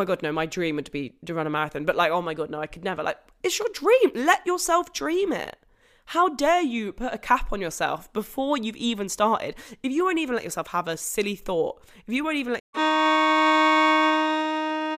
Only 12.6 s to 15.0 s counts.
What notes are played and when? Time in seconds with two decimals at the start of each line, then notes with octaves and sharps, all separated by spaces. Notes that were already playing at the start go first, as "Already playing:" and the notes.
12.76 D#4 C#6